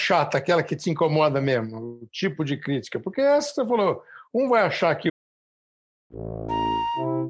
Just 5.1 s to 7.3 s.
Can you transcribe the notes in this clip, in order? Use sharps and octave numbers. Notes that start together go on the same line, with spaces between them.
A1
A#5
C3 E4